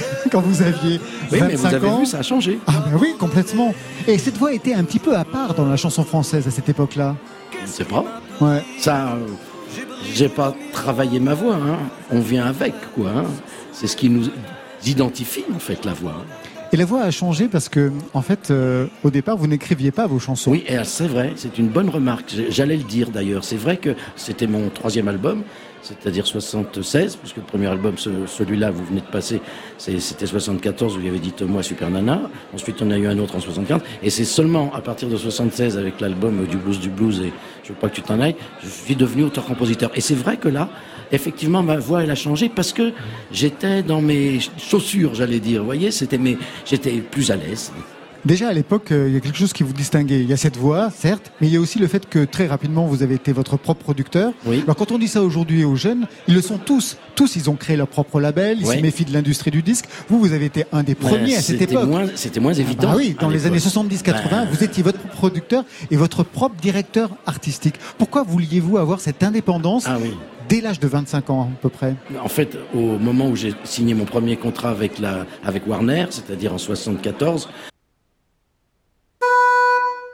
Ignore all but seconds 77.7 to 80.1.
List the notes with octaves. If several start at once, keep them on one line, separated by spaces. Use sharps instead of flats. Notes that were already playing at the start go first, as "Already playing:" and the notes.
B4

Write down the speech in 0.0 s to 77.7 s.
quand vous aviez Oui, 25 mais vous avez ans. vu, ça a changé. Ah ben oui, complètement. Et cette voix était un petit peu à part dans la chanson française à cette époque-là. Je ne sais pas. Ouais. Ça, euh, j'ai pas travaillé ma voix. hein. On vient avec, quoi. hein. C'est ce qui nous identifie en fait la voix. hein. Et la voix a changé parce que, en fait, euh, au départ, vous n'écriviez pas vos chansons. Oui, et c'est vrai, c'est une bonne remarque. J'allais le dire d'ailleurs. C'est vrai que c'était mon troisième album, c'est-à-dire 76, puisque le premier album, ce- celui-là, vous venez de passer, c'était 74, où il y avait dit moi Super Nana. Ensuite, on a eu un autre en 75. Et c'est seulement à partir de 76, avec l'album du blues du blues, et je veux pas que tu t'en ailles, je suis devenu auteur-compositeur. Et c'est vrai que là, effectivement, ma voix, elle a changé parce que j'étais dans mes chaussures, j'allais dire. Vous voyez, c'était mes, j'étais plus à l'aise. Déjà à l'époque, euh, il y a quelque chose qui vous distinguait. Il y a cette voix, certes, mais il y a aussi le fait que très rapidement, vous avez été votre propre producteur. Oui. Alors quand on dit ça aujourd'hui aux jeunes, ils le sont tous. Tous, ils ont créé leur propre label, ils se méfient de l'industrie du disque. Vous, vous avez été un des premiers Ben, à cette époque. moins- C'était moins évident. Ah oui, dans les années 70-80, Ben, vous étiez votre propre producteur et votre propre directeur artistique. Pourquoi vouliez-vous avoir cette indépendance Ah oui. Dès l'âge de 25 ans à peu près En fait, au moment où j'ai signé mon premier contrat avec la, avec Warner, c'est-à-dire en 74,